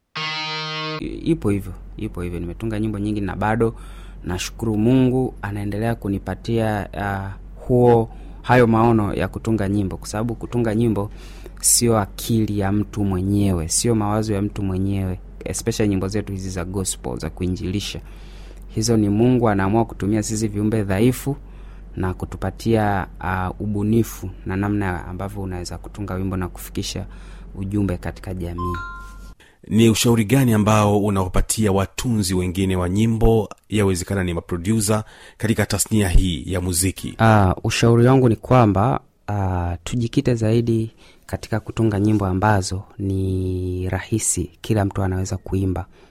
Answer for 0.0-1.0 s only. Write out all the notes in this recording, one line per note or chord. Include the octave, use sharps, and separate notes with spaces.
D#3